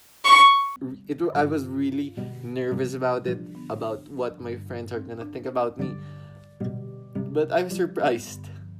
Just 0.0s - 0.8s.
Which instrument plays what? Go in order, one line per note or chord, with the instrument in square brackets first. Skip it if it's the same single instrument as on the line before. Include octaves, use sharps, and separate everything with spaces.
[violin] C#6